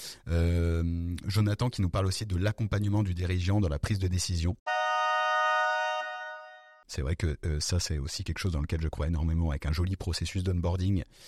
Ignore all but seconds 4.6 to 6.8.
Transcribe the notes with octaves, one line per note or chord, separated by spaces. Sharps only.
D#5 F#5 A#5 D#6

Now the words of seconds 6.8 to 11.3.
C'est vrai que euh, ça c'est aussi quelque chose dans lequel je crois énormément avec un joli processus d'onboarding